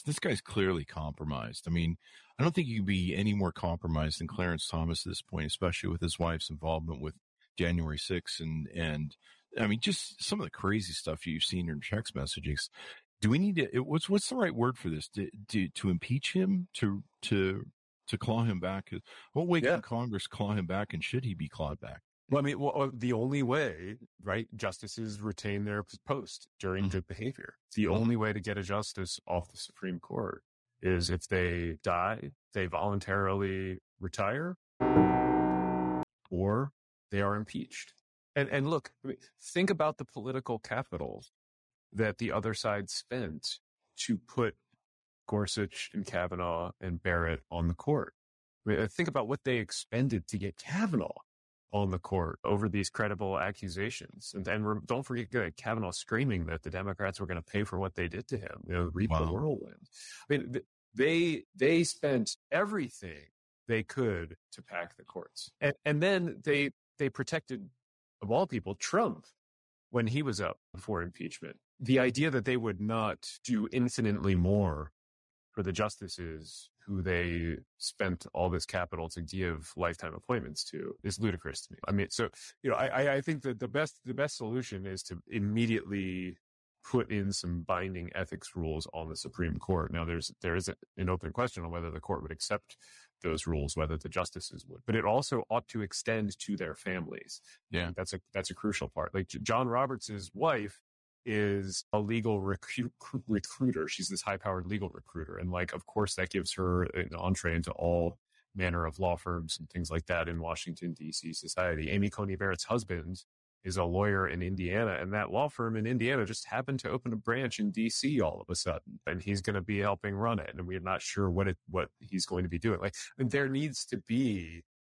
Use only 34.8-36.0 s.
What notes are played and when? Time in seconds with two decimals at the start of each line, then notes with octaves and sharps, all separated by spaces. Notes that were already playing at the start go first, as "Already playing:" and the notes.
Already playing: B1 C3
34.96 B1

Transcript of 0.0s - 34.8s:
This guy's clearly compromised. I mean, I don't think you can be any more compromised than Clarence Thomas at this point, especially with his wife's involvement with January 6th and and I mean, just some of the crazy stuff you've seen in text messages do we need to what's what's the right word for this to to, to impeach him to to to claw him back what way yeah. can congress claw him back and should he be clawed back well, I mean, well, the only way, right? Justices retain their post during mm-hmm. good behavior. The mm-hmm. only way to get a justice off the Supreme Court is if they die, they voluntarily retire,